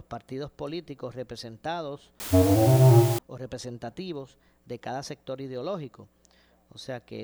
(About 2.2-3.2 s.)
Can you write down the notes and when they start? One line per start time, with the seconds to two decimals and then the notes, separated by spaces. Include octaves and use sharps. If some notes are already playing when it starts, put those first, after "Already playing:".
2.33 F#2
2.44 G2
2.55 A2
2.67 C3
2.78 C3
2.90 A#2